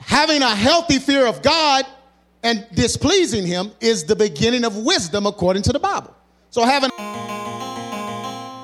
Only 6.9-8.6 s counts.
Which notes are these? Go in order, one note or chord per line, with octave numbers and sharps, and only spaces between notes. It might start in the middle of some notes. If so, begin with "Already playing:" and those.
Already playing: F4 A#4
G#3
A#2
G#3
A#2
C4
A#2
G#3
A#2
C4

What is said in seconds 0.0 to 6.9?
having a healthy fear of God and displeasing Him is the beginning of wisdom according to the Bible. So having